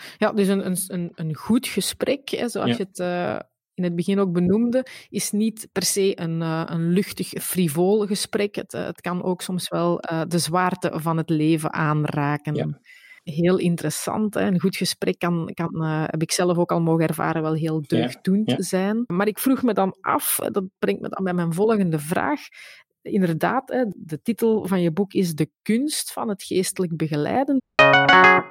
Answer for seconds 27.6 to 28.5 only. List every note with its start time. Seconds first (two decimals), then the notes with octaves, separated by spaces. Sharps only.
27.79 C#3 D#5
27.93 F#5
28.08 F#3 C#4 F#5
28.24 G#4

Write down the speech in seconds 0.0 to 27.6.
ja dus een, een, een goed gesprek, hè, zoals je het uh, in het begin ook benoemde, is niet per se een, uh, een luchtig, frivol gesprek. Het, het kan ook soms wel uh, de zwaarte van het leven aanraken. Ja heel interessant. Hè. Een goed gesprek kan, kan uh, heb ik zelf ook al mogen ervaren, wel heel deugddoend zijn. Maar ik vroeg me dan af, dat brengt me dan bij mijn volgende vraag. Inderdaad, hè, de titel van je boek is De kunst van het geestelijk begeleiden.